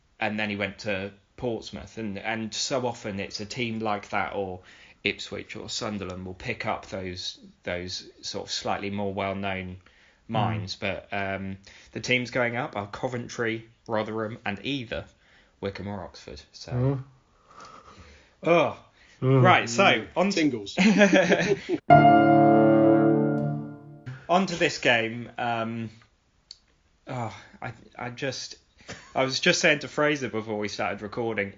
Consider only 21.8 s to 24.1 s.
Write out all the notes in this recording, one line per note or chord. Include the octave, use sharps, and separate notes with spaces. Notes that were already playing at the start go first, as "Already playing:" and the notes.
A2 D3 F5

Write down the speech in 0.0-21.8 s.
and then he went to Portsmouth, and and so often it's a team like that or Ipswich or Sunderland will pick up those those sort of slightly more well known minds, but um, the teams going up are Coventry, Rotherham, and either Wycombe or Oxford. So. Oh. Oh, Oh. right. So on singles, Tingles.